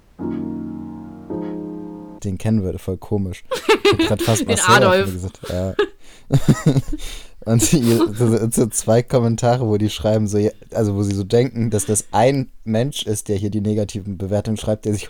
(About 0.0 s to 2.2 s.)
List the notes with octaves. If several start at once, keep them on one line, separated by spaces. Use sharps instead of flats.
F#2 D#3 A#3 F4
F3 G#3 D#4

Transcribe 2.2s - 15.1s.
den kennen würde. Voll komisch. Ich hab fast Marcel Adolf. gesagt. Ja. Und hier so, zwei Kommentare, wo die schreiben, so, ja, also wo sie so denken, dass das ein Mensch ist, der hier die negativen Bewertungen schreibt, der sich